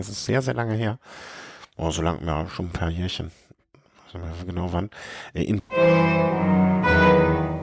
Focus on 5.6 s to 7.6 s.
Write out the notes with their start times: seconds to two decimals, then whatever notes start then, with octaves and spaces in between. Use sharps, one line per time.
5.72 F#2 E3 G3 C5
6.28 F#2 D#3 F#3
6.83 E2 D#3 F#3 B4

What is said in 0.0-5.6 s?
es ist sehr, sehr lange her. Oh, so lange, ja, schon ein paar Jährchen. Genau wann. Äh, in